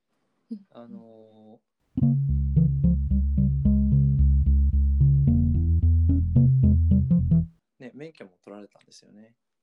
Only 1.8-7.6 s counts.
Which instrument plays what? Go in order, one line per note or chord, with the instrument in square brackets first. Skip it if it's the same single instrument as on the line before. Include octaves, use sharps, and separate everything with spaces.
[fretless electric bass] C4
C#3 A#3
C#2
C#3 E3
C#2 F3
C#2 G3
C#3 G3
C#2 G#3
C#3
C#2
C#2
C#2
C#3
E1 A#3
E2
E2
E1 C#4
C3 A#3
E2 G#3
C3 G3
F3
E1
E3